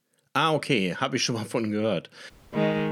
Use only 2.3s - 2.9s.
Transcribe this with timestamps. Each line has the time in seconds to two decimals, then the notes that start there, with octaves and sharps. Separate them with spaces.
2.54 D#3 G#3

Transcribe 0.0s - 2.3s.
Ah, okay, habe ich schon mal von gehört.